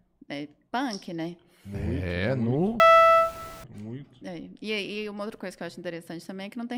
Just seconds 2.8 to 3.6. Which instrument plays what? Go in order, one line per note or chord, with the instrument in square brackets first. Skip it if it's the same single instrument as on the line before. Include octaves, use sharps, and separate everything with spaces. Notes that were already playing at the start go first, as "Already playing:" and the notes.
Already playing: [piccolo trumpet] E5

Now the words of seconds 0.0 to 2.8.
é punk, né? É, no.